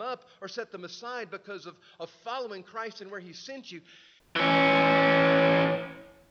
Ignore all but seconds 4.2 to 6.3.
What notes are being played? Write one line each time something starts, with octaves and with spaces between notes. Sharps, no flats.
E3 C#4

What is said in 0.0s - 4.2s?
up or set them aside because of, of following Christ and where He sent you,